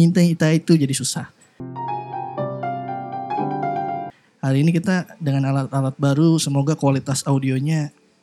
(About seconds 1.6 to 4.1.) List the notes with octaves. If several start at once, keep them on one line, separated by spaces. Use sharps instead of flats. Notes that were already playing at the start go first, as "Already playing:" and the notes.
Already playing: C3 F3 C4
A#5
G#5
G5
C3 G3 C4 D5
F5
G5
G5
G#5
D3 G3 C4 G5
G5
F5
G5
F5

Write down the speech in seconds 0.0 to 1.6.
ini itu itu jadi susah.